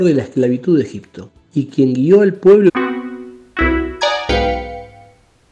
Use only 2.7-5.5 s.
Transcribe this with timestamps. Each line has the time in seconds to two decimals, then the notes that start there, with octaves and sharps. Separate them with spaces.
2.75 B3 C4 F#4
3.57 C2 E4 F#4
4.01 D5 F#5 G#5 A#5 D#6 G#6
4.29 B1 G#2 B4 F5 G5 C#7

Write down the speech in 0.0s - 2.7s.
de la esclavitud de Egipto y quien guió al pueblo